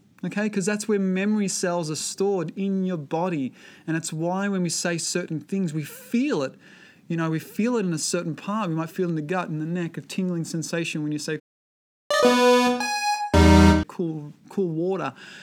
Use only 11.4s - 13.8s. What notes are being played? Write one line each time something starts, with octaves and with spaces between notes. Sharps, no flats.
D5 D#5
B3 B4
G#5
E2 G3 D#4